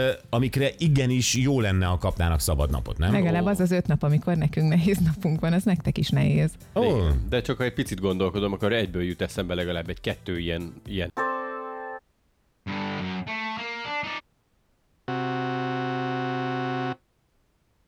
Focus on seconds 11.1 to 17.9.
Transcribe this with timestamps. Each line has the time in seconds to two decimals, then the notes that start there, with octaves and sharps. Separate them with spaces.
11.17 C4 A4 C5 D5
12.67 G2 D3
12.99 F#2
13.27 A3
13.58 A#3
13.85 D4
14.03 D#4 D5
15.08 C3 F#4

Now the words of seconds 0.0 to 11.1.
amikre igenis jó lenne, ha kapnának szabad napot, nem? Legalább az az öt nap, amikor nekünk nehéz napunk van, az nektek is nehéz. Igen. De csak ha egy picit gondolkodom, akkor egyből jut eszembe legalább egy kettő ilyen, ilyen